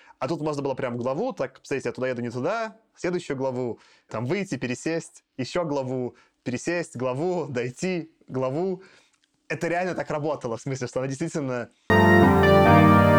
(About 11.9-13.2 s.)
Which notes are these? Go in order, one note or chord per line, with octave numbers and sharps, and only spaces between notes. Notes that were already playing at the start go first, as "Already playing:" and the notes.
Already playing: G2 F3 A3 A#5
F2 D3 G3
D5
G2 D#3 A#3 D#4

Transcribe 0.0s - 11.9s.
А тут можно было прям главу, так, представьте, я туда еду, не туда, следующую главу, там выйти, пересесть, еще главу, пересесть, главу, дойти, главу. Это реально так работало, в смысле, что она действительно